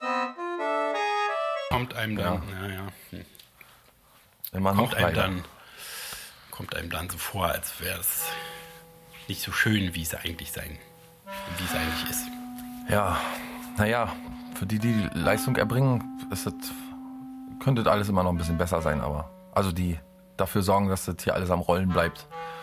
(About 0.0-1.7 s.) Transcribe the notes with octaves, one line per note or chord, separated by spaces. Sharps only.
B3 C4 D#5 E6
F4
D4 A4 E5
G#4 G#5 A#5 C#6 D#6
D5 E5
C#5 C#6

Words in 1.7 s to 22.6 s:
Kommt einem dann, ja, ja, hm, Immer kommt noch einem leider. dann, kommt einem dann so vor, als wäre es nicht so schön, wie es eigentlich sein, wie es eigentlich ist. Ja, naja, für die, die die Leistung erbringen, ist das, könnte das alles immer noch ein bisschen besser sein, aber also die dafür sorgen, dass das hier alles am Rollen bleibt.